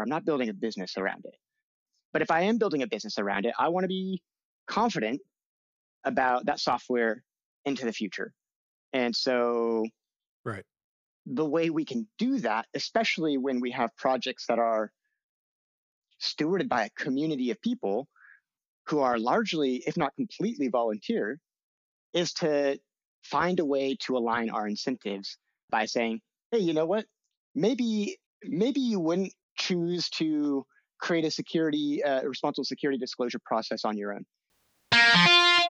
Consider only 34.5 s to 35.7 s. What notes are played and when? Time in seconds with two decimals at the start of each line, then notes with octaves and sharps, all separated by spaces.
34.93 A#3
35.14 F3
35.26 F4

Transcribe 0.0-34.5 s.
I'm not building a business around it. But if I am building a business around it, I want to be confident about that software into the future. And so, right. The way we can do that, especially when we have projects that are stewarded by a community of people who are largely, if not completely volunteer, is to find a way to align our incentives by saying, hey, you know what? Maybe, maybe you wouldn't choose to create a security, uh, responsible security disclosure process on your own.